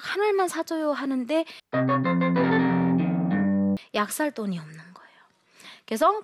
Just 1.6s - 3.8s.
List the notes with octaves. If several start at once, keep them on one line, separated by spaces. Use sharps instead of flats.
C3 D#5
C#5
F2 C5
C5
C3 B4
A#4
A4
A#4
F2
D#3
G2